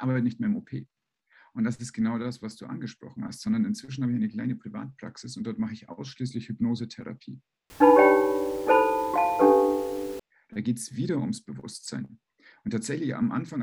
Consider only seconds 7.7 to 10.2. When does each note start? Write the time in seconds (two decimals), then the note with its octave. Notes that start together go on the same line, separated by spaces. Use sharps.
7.80 D4 D#4 B4 A5 B5
7.96 G4 C#5 D5 G5 B5
8.67 D#4 E4 A4 C5 A5 B5
9.14 F#4 F5 A5
9.39 C#4 D4 G4 A4 B4